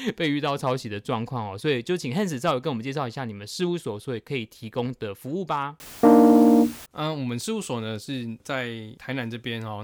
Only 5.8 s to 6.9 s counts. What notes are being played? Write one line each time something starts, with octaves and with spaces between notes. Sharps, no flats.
A#3 D4 D#4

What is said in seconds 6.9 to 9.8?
嗯，我们事务所呢是在台南这边哦。